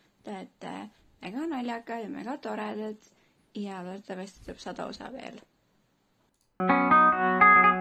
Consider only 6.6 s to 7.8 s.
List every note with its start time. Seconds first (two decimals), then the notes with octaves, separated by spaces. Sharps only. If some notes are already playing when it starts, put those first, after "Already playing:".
Already playing: F#3
6.69 B3 C#4
6.91 D#4
7.12 F#3 F#4
7.41 G#4
7.56 F#3
7.64 G#4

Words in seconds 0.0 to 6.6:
Te olete mega naljakad ja mega toredad ja loodetavasti tuleb sada osa veel.